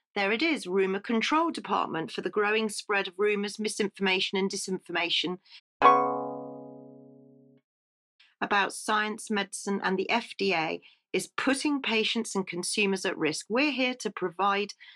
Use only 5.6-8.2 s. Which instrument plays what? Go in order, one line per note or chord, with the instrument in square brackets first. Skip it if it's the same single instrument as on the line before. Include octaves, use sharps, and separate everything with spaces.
[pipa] C#3 G#3 B3 C#6